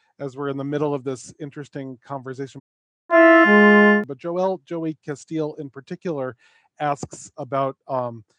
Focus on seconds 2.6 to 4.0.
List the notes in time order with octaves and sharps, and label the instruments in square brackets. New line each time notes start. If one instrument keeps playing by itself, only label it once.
[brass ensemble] E4 E5 [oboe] F4
[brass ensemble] G#3